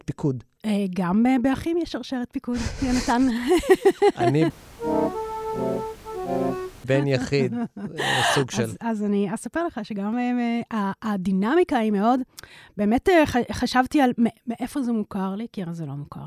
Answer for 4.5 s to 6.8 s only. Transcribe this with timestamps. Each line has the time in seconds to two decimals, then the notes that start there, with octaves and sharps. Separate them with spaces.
4.81 F#2 D#3 A3 D#4 A#4
4.92 A4
5.03 F#4
5.14 A4
5.52 C3 F#3 A3
6.05 A4
6.15 F#4
6.24 C3 F#3 C4 F4
6.40 F4
6.48 F#4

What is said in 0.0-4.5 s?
פיקוד. אה, גם אה, באחים יש שרשרת פיקוד, יונתן. אני